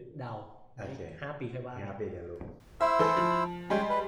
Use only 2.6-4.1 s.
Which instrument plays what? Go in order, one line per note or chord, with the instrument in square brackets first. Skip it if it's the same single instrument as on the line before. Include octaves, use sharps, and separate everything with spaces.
[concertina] E4 C5 E6 [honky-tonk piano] E5
[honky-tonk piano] E3 A4
F3
[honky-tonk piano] G3 G#3 C6 [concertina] C#4 G5 G#5
[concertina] B4